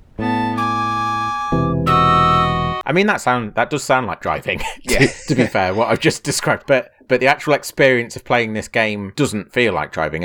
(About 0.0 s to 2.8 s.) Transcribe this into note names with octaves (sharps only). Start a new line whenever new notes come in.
A2 B3 A5
G#5 D6
E1 C3 E3
F#4 D#5 E6